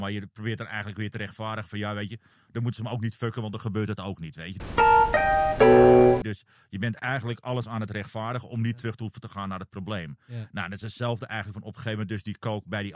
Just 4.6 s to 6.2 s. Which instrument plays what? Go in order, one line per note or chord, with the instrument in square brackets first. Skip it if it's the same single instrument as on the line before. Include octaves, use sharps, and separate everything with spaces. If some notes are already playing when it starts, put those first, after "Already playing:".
[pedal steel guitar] A#4 A5
D#5 G5
[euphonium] B2 [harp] A4 [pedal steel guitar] C#5 G5 B5